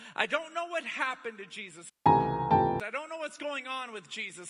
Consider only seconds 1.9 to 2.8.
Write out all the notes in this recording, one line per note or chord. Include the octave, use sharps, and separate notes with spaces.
C#2 C3 E3 A3 G#5 A#5
C#2 C3 E3 A3 G5 A5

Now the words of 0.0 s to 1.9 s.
I don't know what happened to Jesus.